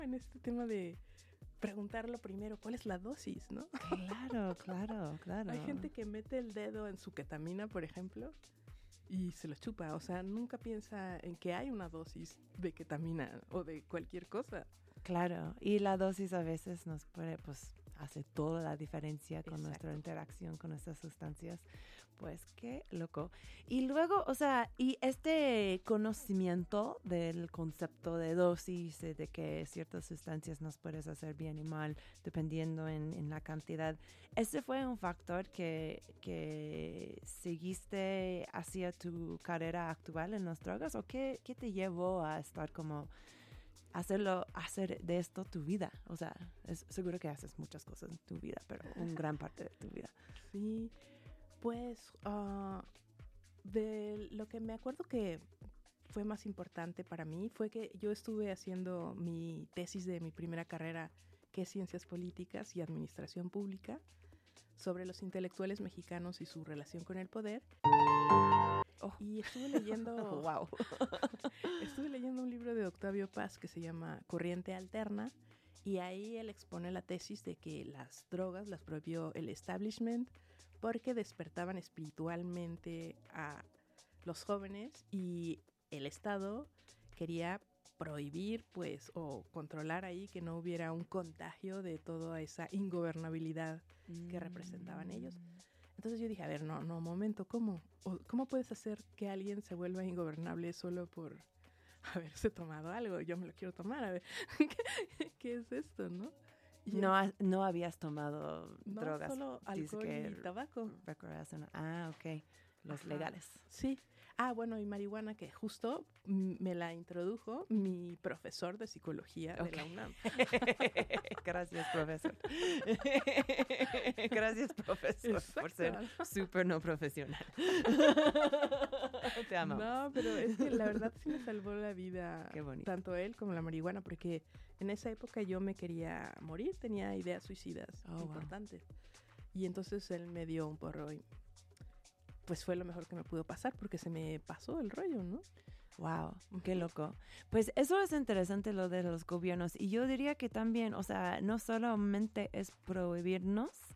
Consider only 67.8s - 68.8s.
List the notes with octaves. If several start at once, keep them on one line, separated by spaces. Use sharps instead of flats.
D3 A#5
A5
A#5
C6
G2 C6
A#5